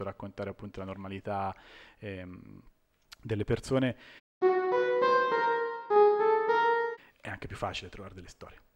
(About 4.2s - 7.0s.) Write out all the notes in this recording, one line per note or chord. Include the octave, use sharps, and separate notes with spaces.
F#4
B4
C5
A#4
G#4
A4
A#4